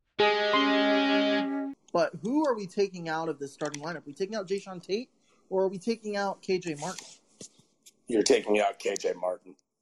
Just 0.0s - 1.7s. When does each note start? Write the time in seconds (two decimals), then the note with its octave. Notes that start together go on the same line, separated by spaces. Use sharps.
0.20 G#3 G4 G#4 D#5
0.53 C#4 C6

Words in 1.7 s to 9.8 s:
But who are we taking out of this starting lineup? Are we taking out Jae'Sean Tate or are we taking out KJ Martin? You're taking out KJ Martin.